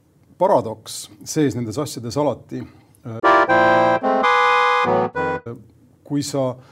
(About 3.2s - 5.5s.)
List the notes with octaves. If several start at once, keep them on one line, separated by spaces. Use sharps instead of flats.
E4 F4 G4 A#4 D5
A#2 F3 E4 C5 G5
G#3 A3 C4
B4 G#5 C6 D6 D#6
A2 E3 F#3 B3
F2 D#3 B4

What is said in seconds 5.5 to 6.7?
kui sa,